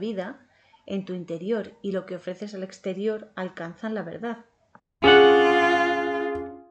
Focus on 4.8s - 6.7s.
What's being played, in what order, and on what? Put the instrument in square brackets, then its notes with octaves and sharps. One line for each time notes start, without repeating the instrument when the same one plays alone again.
[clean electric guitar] C#4 D4 F#5 [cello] F4 [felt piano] G#4